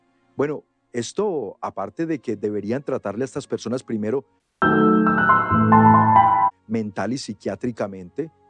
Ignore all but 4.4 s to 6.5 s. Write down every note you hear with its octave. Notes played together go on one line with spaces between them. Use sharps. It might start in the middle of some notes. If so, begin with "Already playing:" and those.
D#3 F#3 A3 E6 G6
E6
F#6
C6 E6
A2 E3 A3
A5 C6
B5
A5 C6
G5 B5